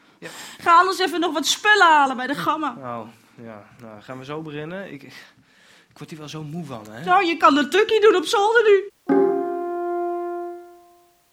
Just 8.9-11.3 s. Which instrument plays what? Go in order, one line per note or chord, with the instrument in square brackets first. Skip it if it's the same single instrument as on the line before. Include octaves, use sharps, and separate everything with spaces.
[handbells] C#4 G4 [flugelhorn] F4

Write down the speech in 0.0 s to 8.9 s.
Ja. Ga anders even nog wat spullen halen bij de gamma. Nou, Ja, nou, gaan we zo beginnen? Ik, ik word hier wel zo moe van, hè? Nou, je kan een tukkie doen op zolder nu.